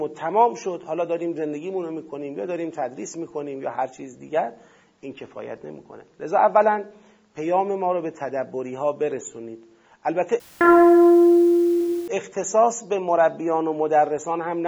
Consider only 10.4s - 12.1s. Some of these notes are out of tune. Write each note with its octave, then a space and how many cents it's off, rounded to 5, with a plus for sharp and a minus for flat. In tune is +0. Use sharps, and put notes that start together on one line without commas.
F4 -20